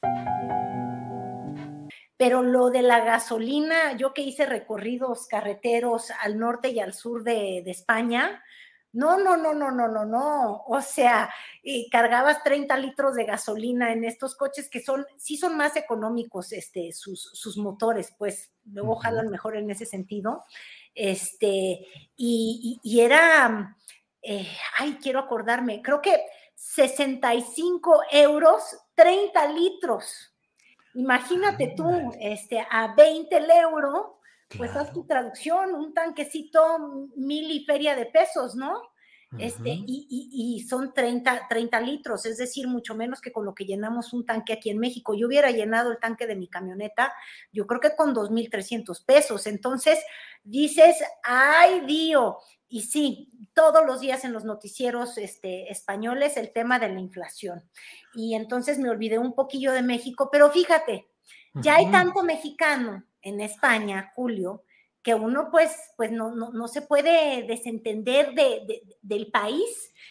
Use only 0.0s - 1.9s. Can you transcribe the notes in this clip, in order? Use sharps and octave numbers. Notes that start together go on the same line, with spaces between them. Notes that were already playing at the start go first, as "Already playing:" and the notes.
B2 F5 G5
F#5 G#5
G3 B3
F#5 G#5
B2
G3 B3
D3